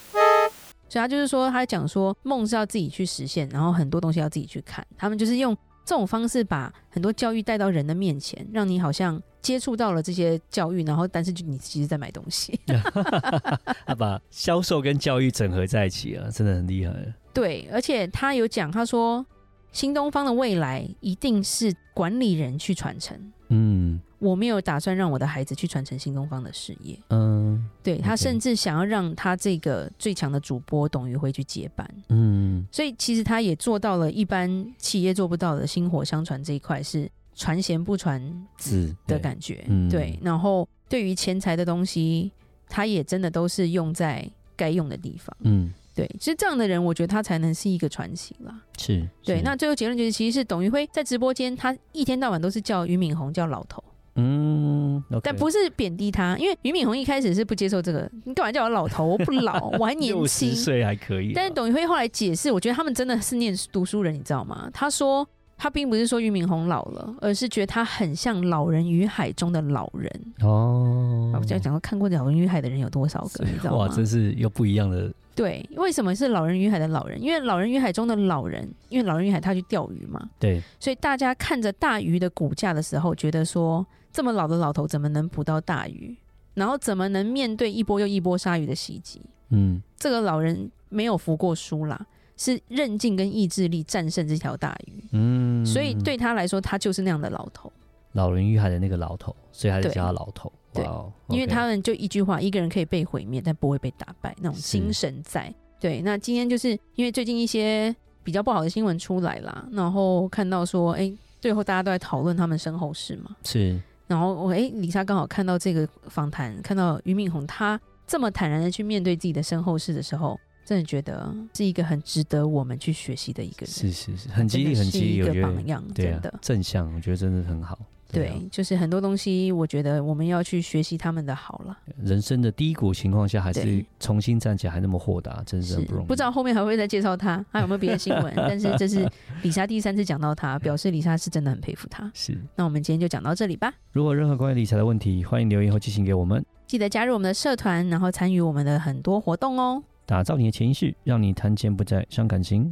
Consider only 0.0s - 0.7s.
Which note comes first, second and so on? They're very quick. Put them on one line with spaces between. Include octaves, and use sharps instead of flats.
G#4 D#5 A4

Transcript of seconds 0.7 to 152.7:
所以他就是说，他讲说梦是要自己去实现，然后很多东西要自己去看。他们就是用这种方式把很多教育带到人的面前，让你好像接触到了这些教育，然后但是就你其实在买东西。他把销售跟教育整合在一起啊，真的很厉害。对，而且他有讲，他说。新东方的未来一定是管理人去传承。嗯，我没有打算让我的孩子去传承新东方的事业。嗯，对，他甚至想要让他这个最强的主播董宇辉去接班。嗯，所以其实他也做到了一般企业做不到的薪火相传这一块，是传贤不传子的感觉。嗯，对。然后对于钱财的东西，他也真的都是用在该用的地方。嗯。对，其实这样的人，我觉得他才能是一个传奇啦。是，对。那最后结论就是，其实是董宇辉在直播间，他一天到晚都是叫俞敏洪叫老头。嗯，okay、但不是贬低他，因为俞敏洪一开始是不接受这个，你干嘛叫我老头？我不老，我还年轻，六十岁还可以。但是董宇辉后来解释，我觉得他们真的是念读书人，你知道吗？他说他并不是说俞敏洪老了，而是觉得他很像《老人与海》中的老人。哦，我这样讲过看过《老人与海》的人有多少个？你知道吗？哇，真是又不一样的。对，为什么是老人与海的老人？因为老人与海中的老人，因为老人与海他去钓鱼嘛。对，所以大家看着大鱼的骨架的时候，觉得说这么老的老头怎么能捕到大鱼？然后怎么能面对一波又一波鲨鱼的袭击？嗯，这个老人没有服过输啦，是韧劲跟意志力战胜这条大鱼。嗯，所以对他来说，他就是那样的老头。老人与海的那个老头，所以还是叫他老头。对，wow, okay. 因为他们就一句话，一个人可以被毁灭，但不会被打败，那种精神在。对，那今天就是因为最近一些比较不好的新闻出来啦，然后看到说，哎，最后大家都在讨论他们身后事嘛。是，然后我哎，李莎刚好看到这个访谈，看到俞敏洪他这么坦然的去面对自己的身后事的时候，真的觉得是一个很值得我们去学习的一个人。是是是，很激励，很激励，一个榜样，真的、啊、正向，我觉得真的很好。对，对，就是很多东西，我觉得我们要去学习他们的好了。人生的低谷情况下，还是重新站起来，还那么豁达，真是很不容易。不知道后面还会再介绍他，还有没有别的新闻？但是这是李莎第三次讲到他，表示李莎是真的很佩服他。是，那我们今天就讲到这里吧。如果任何关于理财的问题，欢迎留言或寄信给我们。记得加入我们的社团，然后参与我们的很多活动哦。打造你的潜意识，让你谈钱不再伤感情。